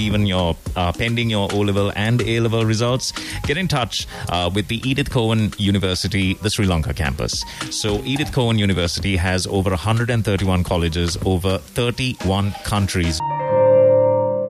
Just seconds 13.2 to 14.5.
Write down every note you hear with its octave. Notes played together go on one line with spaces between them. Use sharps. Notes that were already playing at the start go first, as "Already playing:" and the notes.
Already playing: D3 E4 A#5
D5
C5
A2 G3 D4 F4 D5
A#5